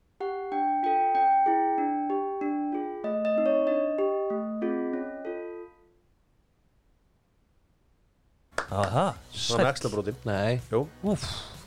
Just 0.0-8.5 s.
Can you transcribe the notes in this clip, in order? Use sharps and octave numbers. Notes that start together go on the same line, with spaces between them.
G4 F#5
D4 G5
F4 A4 G5
C#4 G5
E4 G#4
D4
G4
D4
F4 G#4
A3 D#5
D#5
C4 D#4
C#5
D4 D#5
G4
A3
C4 F4 G#4
C#4
F4 A4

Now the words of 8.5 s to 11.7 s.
Aha, hann er sætt axlabrotin. Nei, Jú, Úf,